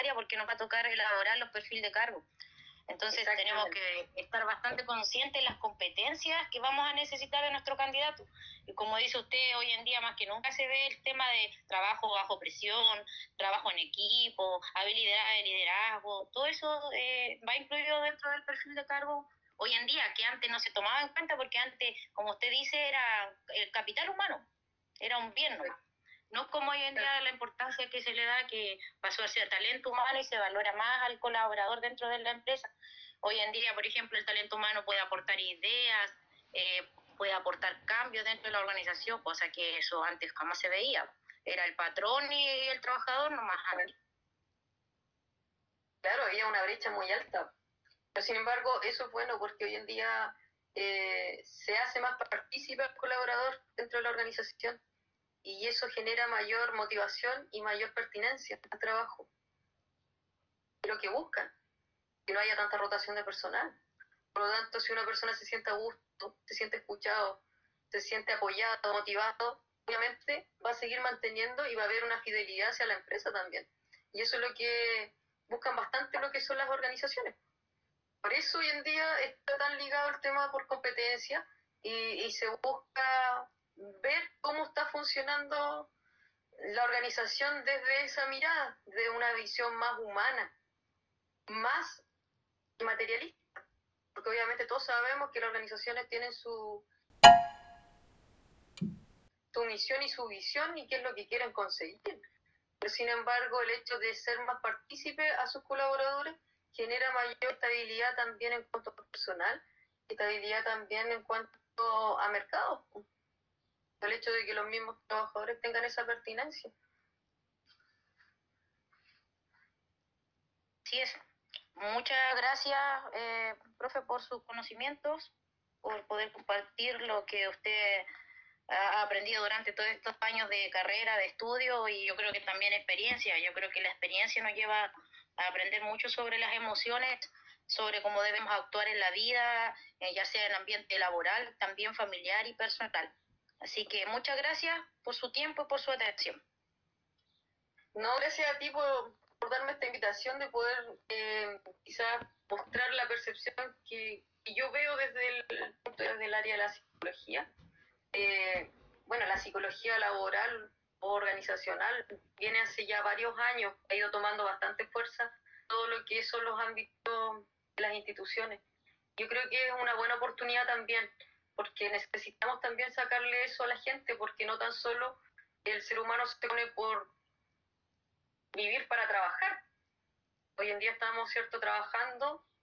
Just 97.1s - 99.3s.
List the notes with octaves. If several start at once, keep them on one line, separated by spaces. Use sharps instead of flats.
F5 G#5 A#5 B5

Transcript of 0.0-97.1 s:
área porque nos va a tocar elaborar los perfiles de cargo. Entonces tenemos que estar bastante conscientes de las competencias que vamos a necesitar de nuestro candidato. Y como dice usted, hoy en día más que nunca se ve el tema de trabajo bajo presión, trabajo en equipo, habilidad de liderazgo, todo eso eh, va incluido dentro del perfil de cargo hoy en día, que antes no se tomaba en cuenta porque antes, como usted dice, era el capital humano, era un bien. No como hoy en día la importancia que se le da, que pasó a ser talento humano y se valora más al colaborador dentro de la empresa. Hoy en día, por ejemplo, el talento humano puede aportar ideas, eh, puede aportar cambios dentro de la organización, cosa que eso antes jamás se veía. Era el patrón y el trabajador nomás. Claro, había una brecha muy alta. Pero sin embargo, eso es bueno porque hoy en día eh, se hace más partícipe el colaborador dentro de la organización y eso genera mayor motivación y mayor pertinencia al trabajo. Lo que buscan, que no haya tanta rotación de personal. Por lo tanto, si una persona se siente a gusto, se siente escuchado, se siente apoyado, motivado, obviamente va a seguir manteniendo y va a haber una fidelidad hacia la empresa también. Y eso es lo que buscan bastante lo que son las organizaciones. Por eso hoy en día está tan ligado el tema por competencia y, se busca ver cómo está funcionando la organización desde esa mirada, de una visión más humana, más materialista. Porque obviamente todos sabemos que las organizaciones tienen su,